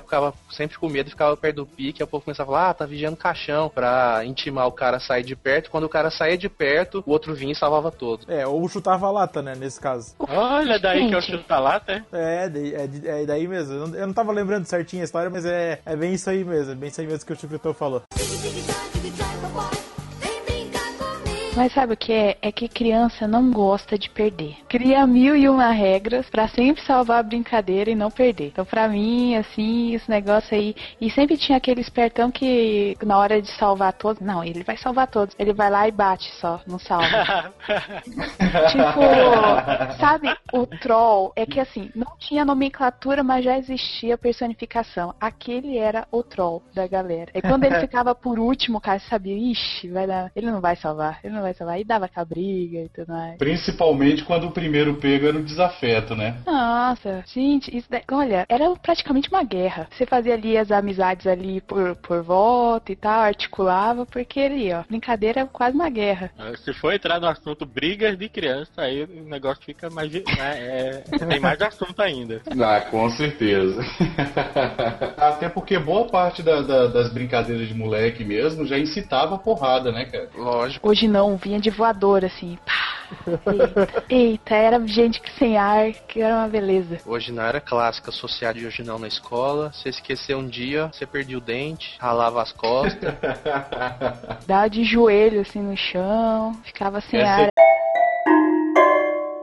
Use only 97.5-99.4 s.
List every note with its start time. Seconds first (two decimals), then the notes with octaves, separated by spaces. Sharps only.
97.57 E5 G5
97.95 F5
98.26 D#4 F4 F#4 A#5
98.76 F#4 D5 D#5 F#5 C#6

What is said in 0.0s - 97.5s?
ficava sempre com medo e ficava perto do pique. Aí o povo começava a falar, ah, tá vigiando caixão, pra intimar o cara a sair de perto. Quando o cara saía de perto, o outro vinha e salvava todos. É, ou chutava a lata, né, nesse caso. Olha, daí que eu Gente. chuto a lata, É, é, é daí mesmo. Eu não, eu não tava lembrando certinho a história, mas é, é bem isso aí mesmo. É bem isso aí mesmo que o Chucrutão falou. Mas sabe o que é? É que criança não gosta de perder. Cria mil e uma regras pra sempre salvar a brincadeira e não perder. Então, pra mim, assim, esse negócio aí. E sempre tinha aquele espertão que, na hora de salvar todos. Não, ele vai salvar todos. Ele vai lá e bate só, não salva. tipo, sabe, o troll é que assim, não tinha nomenclatura, mas já existia personificação. Aquele era o troll da galera. E quando ele ficava por último, cara, você sabia, ixi, vai dar, ele não vai salvar, ele não vai salvar. E dava com a briga e tudo mais. Principalmente quando o primeiro pego era o desafeto, né? Nossa, gente, isso daí, olha, era praticamente uma guerra. Você fazia ali as amizades ali por, por volta e tal, articulava, porque ali, ó, brincadeira é quase uma guerra. Se for entrar no assunto brigas de criança, aí o negócio fica mais. né, é, tem mais assunto ainda. Ah, com certeza. Até porque boa parte da- da- das brincadeiras de moleque mesmo já incitava a porrada, né, cara? Lógico. Hoje não, vinha de voador, assim. Pá. Eita, eita, era gente que sem ar, que era uma beleza. Hoje não era clássica associada de hoje não na escola. Você esqueceu um dia, você perdia o dente, ralava as costas. Dava de joelho, assim, no chão, ficava sem Essa ar